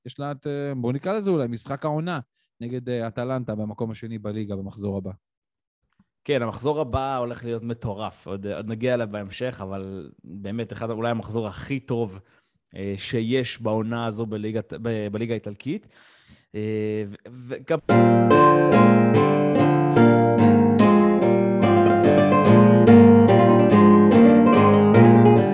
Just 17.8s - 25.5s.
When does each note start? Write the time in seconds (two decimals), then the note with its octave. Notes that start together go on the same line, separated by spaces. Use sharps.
17.89 A#2 G3 C4 F5
18.30 D3 F3 C4 C5
18.72 A#2 G#3 C4 F5
19.14 D3 G3 C4
19.55 D3 F3 C4
19.96 A#2 G3 A#3 F5
20.38 G#2 D#3 A#3
20.79 F2 D3 G#3 C4 D#5
21.21 A#2 G3 A#3
21.62 G#2 F3 C4 D5
21.76 F5
21.86 D#5
21.90 F5
22.04 G2 D3 G3 D#5
22.18 D5
22.32 C5
22.45 A#2 F3 G#3
22.87 G#2 D#3 A#3 A#4
23.28 A#2 G3 C4 G4
23.39 F4
23.49 D#4
23.59 D4
23.70 G#2 F3 G#3 C4
24.11 G2 D#3 A#3 C4
24.25 D4
24.46 C5
24.52 G#2 D#3 G#3 C4 D5
24.73 D#5
24.94 A#2 G#3 C4 A#4
25.04 G#4
25.15 G4
25.25 G#4
25.36 D3 G3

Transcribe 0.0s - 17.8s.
יש לה את, אה, בואו נקרא לזה אולי משחק העונה נגד אה, אטלנטה במקום השני בליגה במחזור הבא. כן, המחזור הבא הולך להיות מטורף, עוד, עוד נגיע אליו בהמשך, אבל באמת, אחד אולי המחזור הכי טוב אה, שיש בעונה הזו בליגת, ב, בליגה האיטלקית. אה, וגם